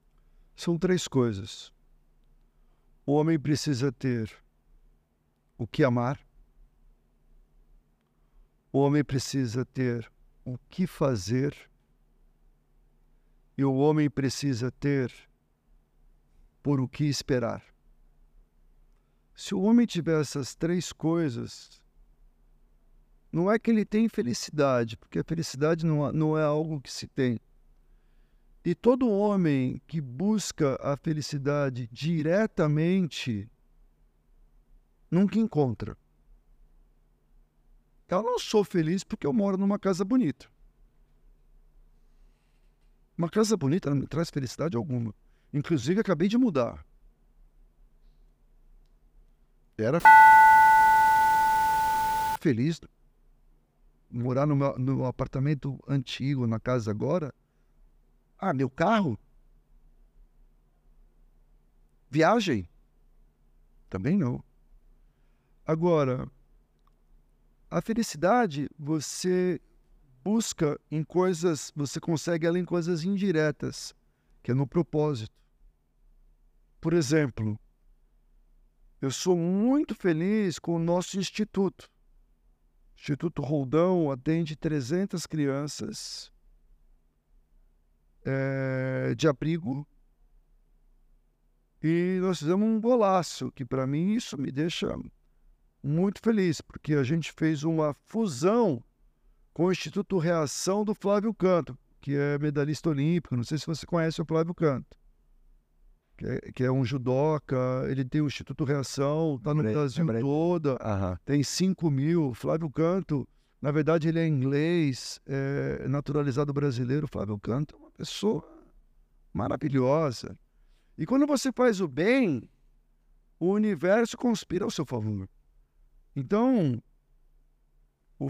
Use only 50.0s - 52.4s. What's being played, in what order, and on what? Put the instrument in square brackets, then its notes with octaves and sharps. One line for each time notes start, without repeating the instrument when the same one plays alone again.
[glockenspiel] A5 F#6 B6